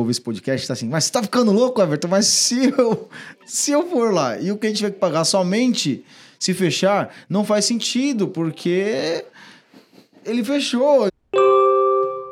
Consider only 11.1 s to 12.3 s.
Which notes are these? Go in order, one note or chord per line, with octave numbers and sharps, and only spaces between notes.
G4 C5 D6